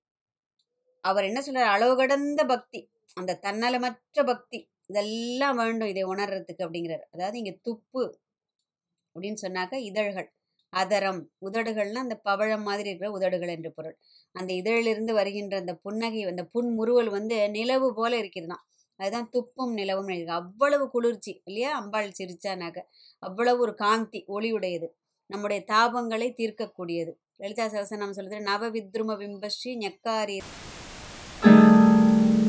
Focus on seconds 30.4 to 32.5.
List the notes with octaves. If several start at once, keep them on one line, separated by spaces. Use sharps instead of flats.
D#3 G3 A3 G#4 A5 E6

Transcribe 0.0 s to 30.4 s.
அவர் என்ன சொல்றாரு? அளவு கடந்த பக்தி அந்த தன்னலமற்ற பக்தி இதெல்லாம் வேண்டும் இதை உணர்றதுக்கு அப்படிங்கிறார். அதாவது இங்க துப்பு அப்படின்னு சொன்னாக்க இதழ்கள். அதரம் உதடுகள்னா அந்த பவழம் மாதிரி இருக்கிற உதடுகள் என்று பொருள். அந்த இதழிலிருந்து வருகின்ற அந்த புன்னகை அந்த புன்முறுவல் வந்து நிலவு போல இருக்கிறதாம். அதுதான் துப்பும் நிலவும் அவ்வளவு குளிர்ச்சி இல்லையா? அம்பாள் சிரிச்சானாக்க அவ்வளவு ஒரு காந்தி ஒளியுடையது. நம்முடைய தாபங்களை தீர்க்கக்கூடியது. லலிதா சகசனம் சொல்றது நவ வித்ரும பிம்பஸ்ரீ ஞக்காரி